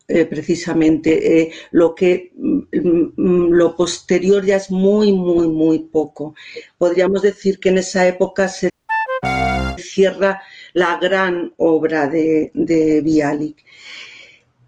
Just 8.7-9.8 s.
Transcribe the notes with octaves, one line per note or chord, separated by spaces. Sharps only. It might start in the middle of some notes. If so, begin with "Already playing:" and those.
A5
C5
C2 F5 F#5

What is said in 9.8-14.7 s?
cierra la gran obra de, de Bialik